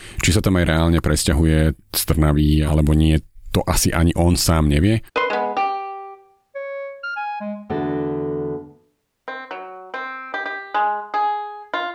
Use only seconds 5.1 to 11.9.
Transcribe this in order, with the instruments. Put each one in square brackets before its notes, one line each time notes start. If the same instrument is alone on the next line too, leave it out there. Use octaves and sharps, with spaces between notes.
[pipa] B4 C6
G#3 B3
G4
[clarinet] C#5
F6
G#5
G#3
[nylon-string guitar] E2 D3 A3 F#4 A4
[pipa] C4
F#3
C4
G4
G4
G#3
G#4
F4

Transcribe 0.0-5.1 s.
Či sa tam aj reálne presťahuje z Trnavy alebo nie, to asi ani on sám nevie.